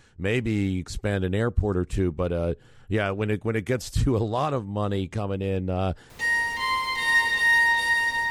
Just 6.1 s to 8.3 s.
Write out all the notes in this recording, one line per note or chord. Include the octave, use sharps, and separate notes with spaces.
A#5
C6
A#5
A#5
A#5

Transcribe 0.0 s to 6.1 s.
maybe expand an airport or two. But uh, yeah, when it when it gets to a lot of money coming in, uh,